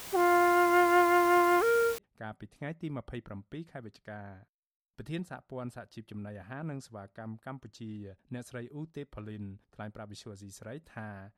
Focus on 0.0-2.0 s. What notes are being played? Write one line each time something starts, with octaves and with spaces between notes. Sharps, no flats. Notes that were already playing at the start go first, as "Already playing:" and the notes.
G4
F4
A#4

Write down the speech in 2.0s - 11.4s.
កាលពីថ្ងៃទី 27ខែវិច្ឆិកា ប្រធានសហព័ន្ធសហជីពចំណីអាហារនិងសេវាកម្មកម្ពុជាអ្នកស្រីអ៊ូទេផូលីនថ្លែងប្រាប់វិសុវអាស៊ីស្រីថា